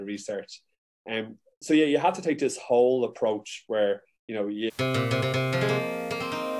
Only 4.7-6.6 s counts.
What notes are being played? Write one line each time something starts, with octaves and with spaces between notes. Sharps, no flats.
C3
A#2
C3
C3
C3
F3
G#3
A#3
A#3
C4
D#4